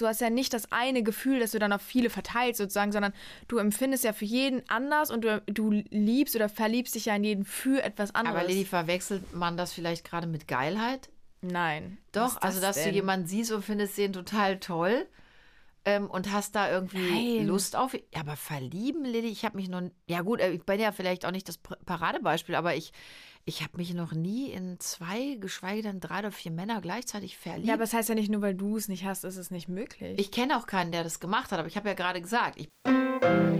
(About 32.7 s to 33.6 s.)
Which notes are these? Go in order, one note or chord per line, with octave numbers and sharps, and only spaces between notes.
B3 C4 C5
A#2 E3 G3 C5 F5